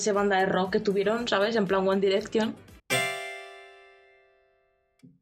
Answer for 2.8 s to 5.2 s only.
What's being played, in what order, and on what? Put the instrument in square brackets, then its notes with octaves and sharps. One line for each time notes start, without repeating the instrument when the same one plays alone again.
[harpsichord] G4 C5 D5 E5 F5